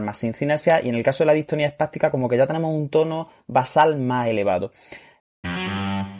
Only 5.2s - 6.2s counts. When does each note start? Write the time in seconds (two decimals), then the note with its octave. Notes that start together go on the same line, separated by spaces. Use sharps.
5.45 F2
5.56 F#3
5.66 G2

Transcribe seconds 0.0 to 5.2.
más sincinesia, y en el caso de la distonía espástica, como que ya tenemos un tono basal más elevado.